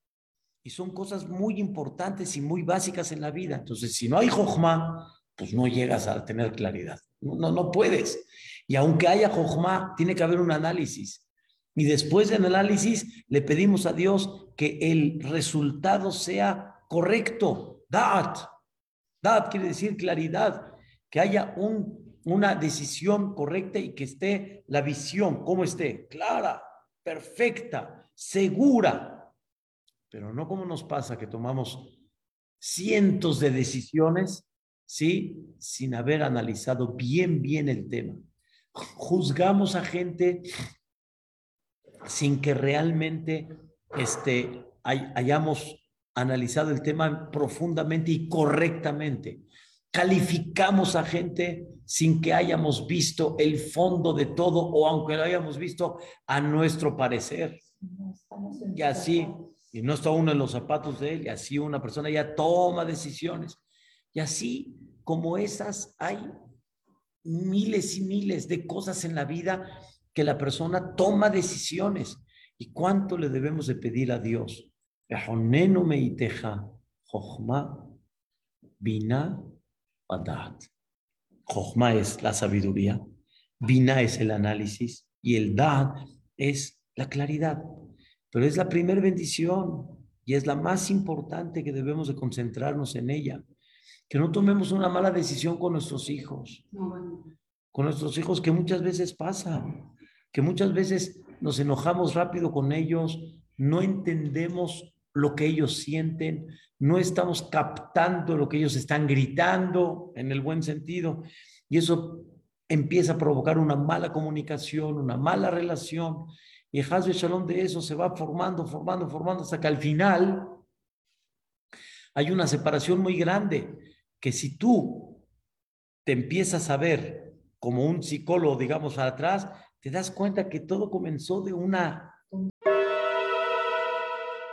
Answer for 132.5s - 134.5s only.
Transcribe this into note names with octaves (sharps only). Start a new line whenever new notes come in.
G4 A#4 B4 D#5 E5